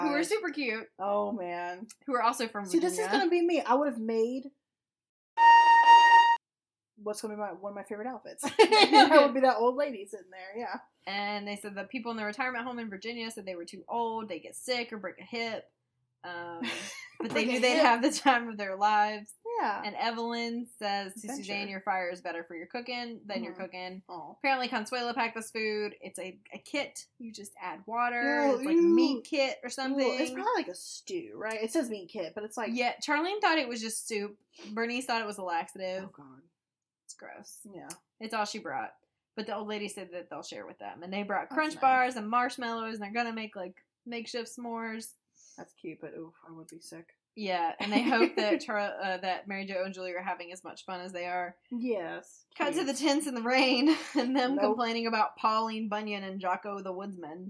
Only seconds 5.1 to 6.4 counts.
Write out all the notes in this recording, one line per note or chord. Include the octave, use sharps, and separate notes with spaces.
A#5
A#5